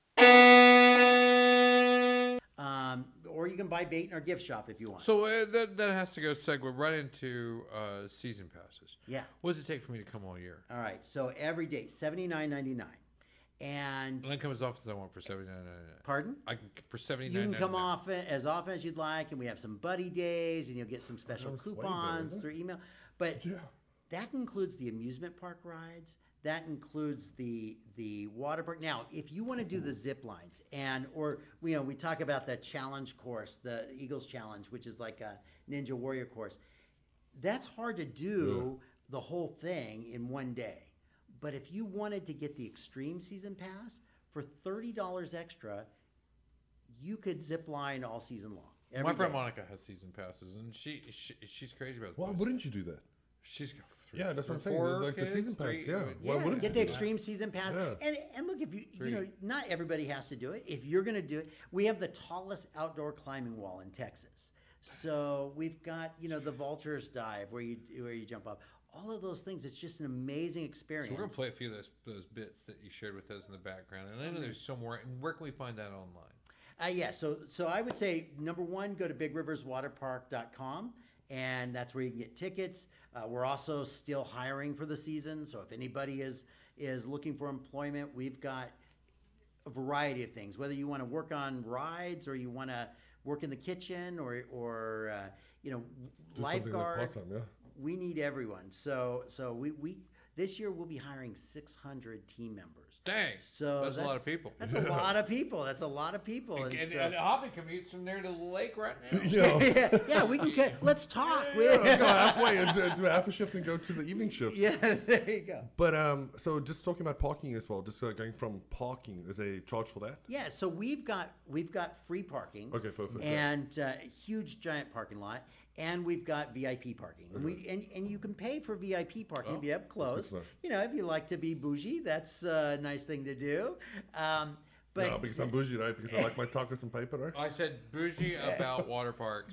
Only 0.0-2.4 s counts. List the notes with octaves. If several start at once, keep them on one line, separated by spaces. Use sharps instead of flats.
B3
B3